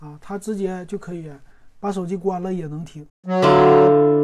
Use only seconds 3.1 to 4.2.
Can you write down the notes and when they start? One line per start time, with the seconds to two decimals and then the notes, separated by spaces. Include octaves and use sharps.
3.26 F#3
3.42 D3 E4 F4